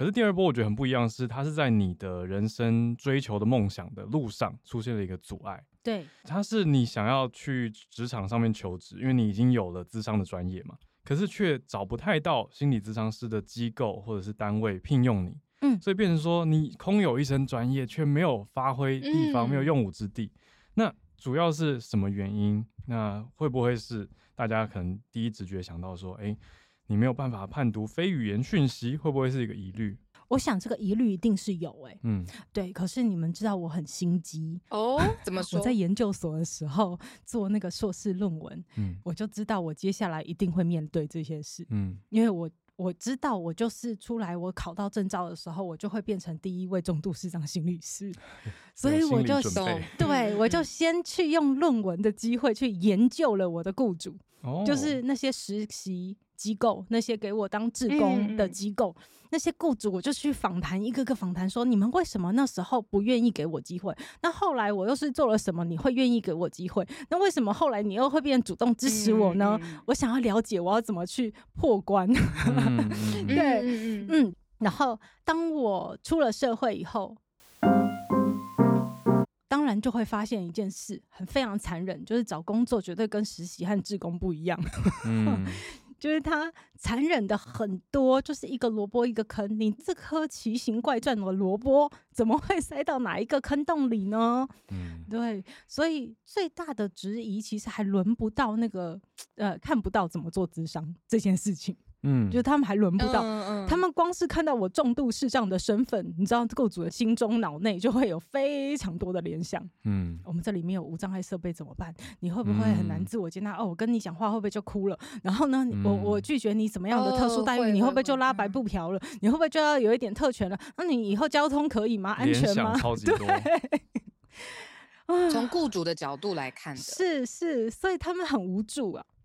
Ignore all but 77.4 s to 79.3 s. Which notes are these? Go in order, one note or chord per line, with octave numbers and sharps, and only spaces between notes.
G#2 G3 C4 F5
G#2 G3 C4 C6
C3 G3 A#3
C3 G3 A#3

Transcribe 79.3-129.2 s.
当然就会发现一件事，很非常残忍，就是找工作绝对跟实习和志工不一样。嗯就是他残忍的很多，就是一个萝卜一个坑。你这颗奇形怪状的萝卜怎么会塞到哪一个坑洞里呢？嗯，对，所以最大的质疑其实还轮不到那个呃，看不到怎么做智商这件事情。嗯，就是他们还轮不到，嗯嗯、他们光是看到我重度视障的身份，你知道，雇主的心中脑内就会有非常多的联想。嗯，我们这里面有无障碍设备怎么办？你会不会很难自我接纳？嗯、哦，我跟你讲话会不会就哭了？然后呢，嗯、我我拒绝你什么样的特殊待遇？哦、你会不会就拉白布条了？嗯、你会不会就要有一点特权了？那你以后交通可以吗？安全吗？超级多。对从雇主的角度来看的，是是，所以他们很无助啊。